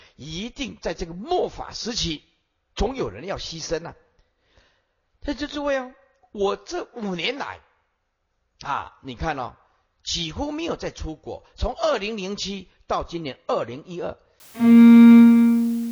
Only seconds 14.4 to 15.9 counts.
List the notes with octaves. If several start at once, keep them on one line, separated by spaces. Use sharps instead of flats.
A#3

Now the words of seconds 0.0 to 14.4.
一定在这个末法时期，总有人要牺牲啊。那就诸位啊，我这五年来啊，你看哦，几乎没有再出国。从二零零七到今年二零一二，